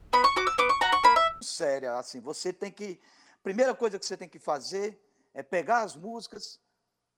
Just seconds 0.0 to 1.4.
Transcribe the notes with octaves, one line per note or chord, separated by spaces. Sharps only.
B3 B5
C#6
F#4 D6
E6
B3 D6
C#6
F#4 A#5
C#6
A#3 B5
E5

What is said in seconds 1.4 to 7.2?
séria. Assim, você tem que. Primeira coisa que você tem que fazer é pegar as músicas,